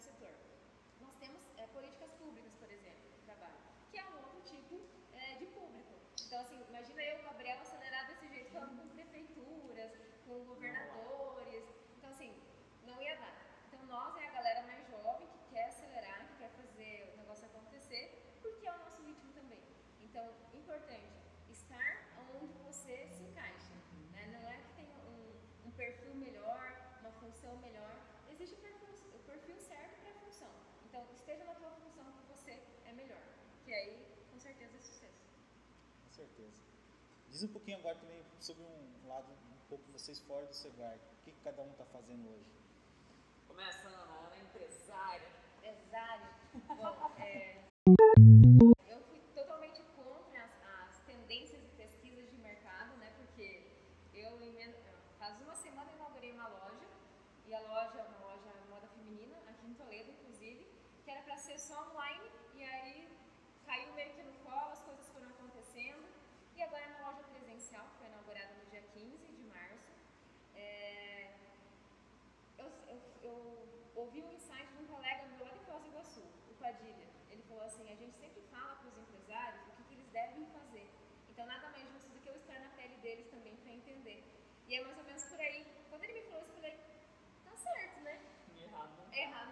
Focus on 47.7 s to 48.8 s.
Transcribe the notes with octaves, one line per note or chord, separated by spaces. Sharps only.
F#3
A4
A2
B2
A#3